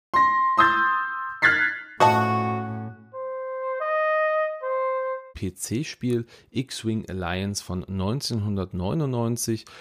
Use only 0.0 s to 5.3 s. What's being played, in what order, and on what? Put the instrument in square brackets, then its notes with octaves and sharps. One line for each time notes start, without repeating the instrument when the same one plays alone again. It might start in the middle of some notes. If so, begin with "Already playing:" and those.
[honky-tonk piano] C6 A#6
C6 D#6 E6 G6 A6
F6 F#6 G#6 A6 B6 C7
[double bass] A2 C#4 [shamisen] F3 D#5 A5 [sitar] F#4
[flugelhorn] C5
D#5
C5